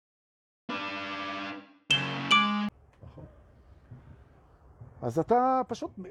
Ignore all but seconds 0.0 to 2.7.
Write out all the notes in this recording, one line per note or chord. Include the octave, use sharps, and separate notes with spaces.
D4 B4
F#2 C#3 E7 G7
G#3 D6 D7 F#7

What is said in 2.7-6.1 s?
נכון? אז אתה פשוט